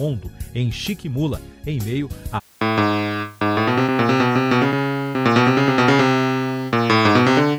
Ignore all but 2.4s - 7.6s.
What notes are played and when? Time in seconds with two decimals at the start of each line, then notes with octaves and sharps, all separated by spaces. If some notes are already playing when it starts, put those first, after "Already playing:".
2.61 A2
2.78 G#2
3.41 G#2
3.57 A2
3.67 B2
3.77 C3
3.88 C3
3.99 A#2
4.09 C3
4.20 B2
4.36 C3
4.51 B2
4.62 C#3
4.73 C#3
5.15 C3
5.25 A#2
5.36 B2
5.47 C3
5.57 C#3
5.68 C3
5.78 B2
5.88 C#3
5.99 C3
6.73 A#2
6.90 A2
7.05 G#2
7.15 B2
7.26 C3
7.37 D3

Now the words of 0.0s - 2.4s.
Hondo, em Chiquimula, em meio a